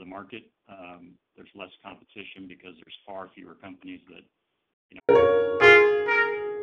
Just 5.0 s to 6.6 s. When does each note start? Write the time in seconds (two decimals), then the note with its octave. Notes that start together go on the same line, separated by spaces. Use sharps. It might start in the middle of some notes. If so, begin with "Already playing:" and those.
5.09 A#4
5.15 C#5
5.61 F4 G#4
6.07 A#4